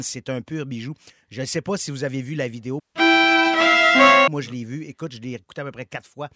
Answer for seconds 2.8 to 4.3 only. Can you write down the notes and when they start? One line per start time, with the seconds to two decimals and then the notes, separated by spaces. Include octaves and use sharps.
2.99 E4 G5
3.56 E5 F5
3.95 C4 C#5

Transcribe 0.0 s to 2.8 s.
c'est un pur bijou. Je ne sais pas si vous avez vu la vidéo.